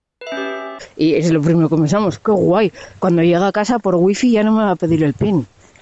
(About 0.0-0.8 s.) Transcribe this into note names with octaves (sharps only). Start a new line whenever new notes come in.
B4
E5
C#4
G4